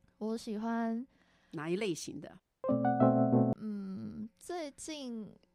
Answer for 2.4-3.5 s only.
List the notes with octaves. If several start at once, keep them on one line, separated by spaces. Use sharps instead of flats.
C5
B2 A3 C4 D5
F#5
B2 A3 C4 E5
B2 A3 C4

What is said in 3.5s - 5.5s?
嗯，最近